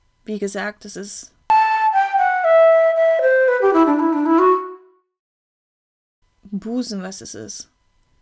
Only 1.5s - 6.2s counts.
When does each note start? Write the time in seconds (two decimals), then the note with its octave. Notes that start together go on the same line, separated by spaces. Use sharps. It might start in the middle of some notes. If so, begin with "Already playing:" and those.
Already playing: A5
1.93 G5
2.17 F#5
2.44 E5
2.96 E5
3.21 C5
3.48 B4
3.61 G4
3.73 E4
3.86 D4
3.99 E4
4.13 D4
4.25 E4
4.38 F#4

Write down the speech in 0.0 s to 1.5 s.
wie gesagt, es ist